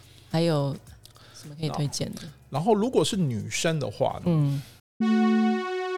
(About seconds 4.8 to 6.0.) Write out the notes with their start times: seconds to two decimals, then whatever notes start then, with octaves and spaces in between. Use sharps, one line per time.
5.01 A3 F#4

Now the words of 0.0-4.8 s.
还有什么可以推荐的？然后如果是女生的话，嗯，